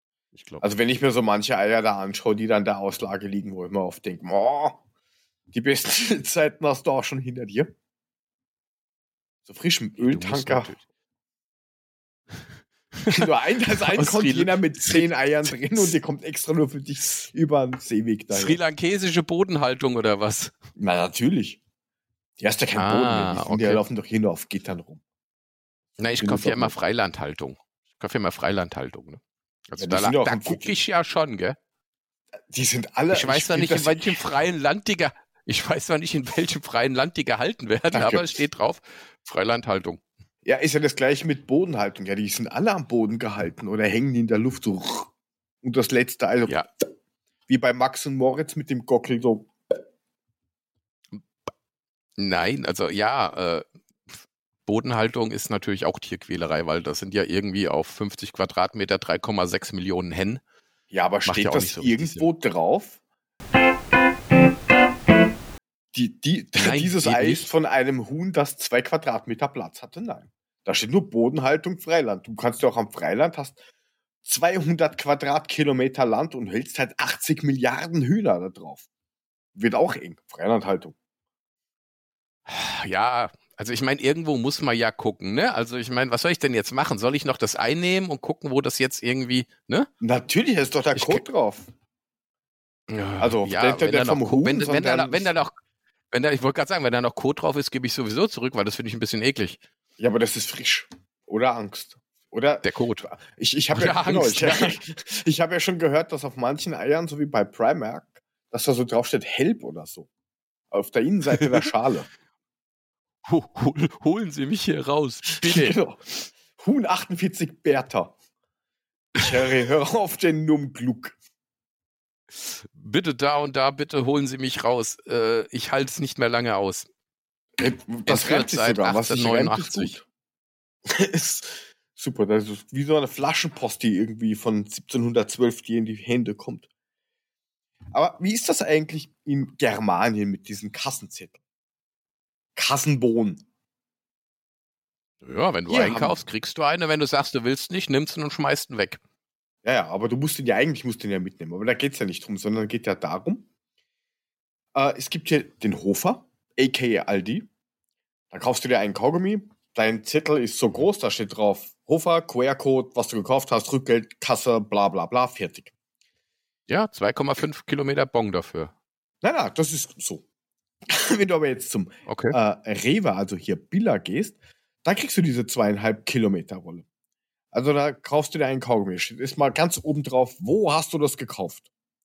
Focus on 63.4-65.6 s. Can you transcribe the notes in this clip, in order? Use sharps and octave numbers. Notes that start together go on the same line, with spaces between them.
C4 F4 A4 C5
C4 F4 B4
D3 F3 C4
B3 D4 F4 C5
F3 A3 E4 B4